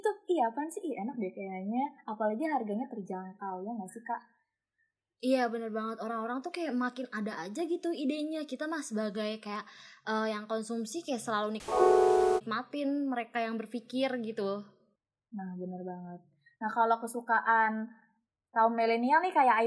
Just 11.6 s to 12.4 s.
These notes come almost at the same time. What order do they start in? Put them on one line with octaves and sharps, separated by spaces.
A3 B3 G#3 F#4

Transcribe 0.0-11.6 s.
tuh? Iya apaan sih? Iya enak deh kayaknya. Apalagi harganya terjangkau, ya nggak sih kak? Iya bener banget orang-orang tuh kayak makin ada aja gitu idenya kita mah sebagai kayak eh, yang konsumsi kayak selalu